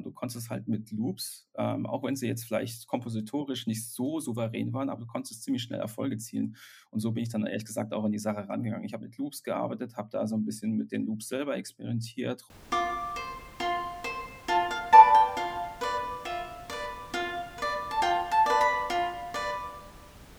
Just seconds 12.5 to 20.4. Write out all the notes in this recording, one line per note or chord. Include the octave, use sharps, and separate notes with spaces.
F4 D6
C5
F4 C6
C5
F4 A5
F5
B4 D5 A5
G5
F4 F5
B4 D5
F4 E5
B4 D5
F4 F5
B4 D5
A5
F4 G5
A5
B4 D5
B5
F4
B4 D5